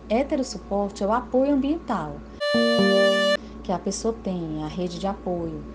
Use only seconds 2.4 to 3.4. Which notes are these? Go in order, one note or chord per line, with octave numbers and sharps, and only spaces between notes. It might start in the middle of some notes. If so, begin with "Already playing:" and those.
Already playing: D5
A#3
G3